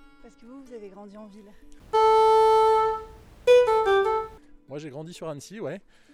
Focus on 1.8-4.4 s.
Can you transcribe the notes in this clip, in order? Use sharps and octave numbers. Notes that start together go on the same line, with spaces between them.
A4
B4
A4
G4
A4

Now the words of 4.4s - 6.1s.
Moi j'ai grandi sur Annecy, ouais.